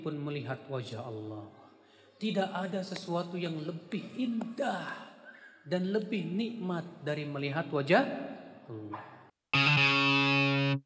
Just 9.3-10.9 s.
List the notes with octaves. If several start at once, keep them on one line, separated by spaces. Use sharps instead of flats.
C#3
D3
C#3